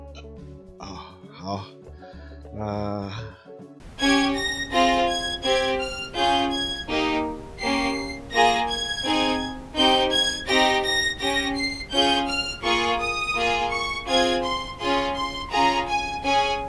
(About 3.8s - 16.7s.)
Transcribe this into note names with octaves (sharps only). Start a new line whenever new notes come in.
C#4 G4 G#6
A#6
C4 F4 G#4 A#6
G#6
C4 G4 G#6
F6
C#4 F4 G#4 G6
G#6
A#3 D#4 G4
A#3 C#4 G4 C7
A#3 F4 G#4 A#6
G#6
C4 D#4 G#4
C4 D#4 G4 G6
G#6
C4 D#4 G4 A#6
A#6
C#4 G4 A#6
C7
C#4 F4 G#4 G6
F6
A#3 F4 G#4 C#6
D#6
A#3 F4 G#4
C#6
C4 F4 G#4 G#6
C6
C#4 F4 G#4 C6
C6
C#4 F4 G#4 A#5
G#5
C#4 G#4 G#5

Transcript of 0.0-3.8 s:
哦，好，那